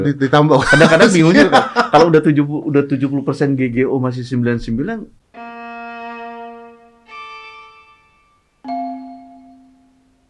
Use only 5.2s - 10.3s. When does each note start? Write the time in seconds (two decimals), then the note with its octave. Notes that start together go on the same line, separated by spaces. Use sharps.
5.35 A#3
7.06 A4 D6
8.64 C4 F5